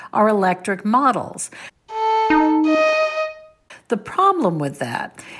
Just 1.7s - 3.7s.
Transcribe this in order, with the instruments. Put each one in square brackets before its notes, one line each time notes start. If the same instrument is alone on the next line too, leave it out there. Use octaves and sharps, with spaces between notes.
[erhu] A4
[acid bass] D#4
[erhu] D#5